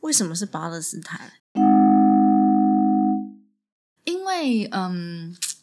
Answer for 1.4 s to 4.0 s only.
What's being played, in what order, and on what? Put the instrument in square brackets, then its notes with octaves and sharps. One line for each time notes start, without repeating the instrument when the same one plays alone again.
[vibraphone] G#3 C4 D#4 F#5